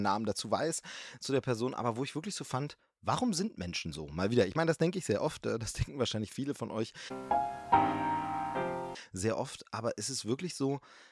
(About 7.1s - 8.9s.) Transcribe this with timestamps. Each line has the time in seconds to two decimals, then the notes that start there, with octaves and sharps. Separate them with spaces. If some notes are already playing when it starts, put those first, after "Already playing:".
Already playing: C3 G3 C4
7.31 F5 G#5
7.72 G#1 G2 D#3 G3 G5 A#5
8.55 C3 F3 C4 G4 C5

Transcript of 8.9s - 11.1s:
sehr oft. Aber es ist wirklich so,